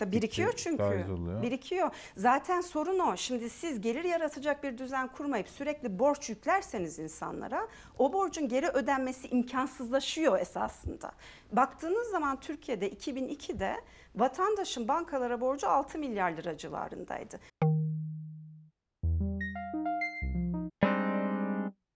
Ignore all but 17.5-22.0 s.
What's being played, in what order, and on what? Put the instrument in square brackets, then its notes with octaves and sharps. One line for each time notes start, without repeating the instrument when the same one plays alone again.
[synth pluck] D#3
[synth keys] E2
G3
A#6
F5
D#4
F5
C7
C2
F3
D#4
[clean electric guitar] G3 G#3 C4 D4 D#4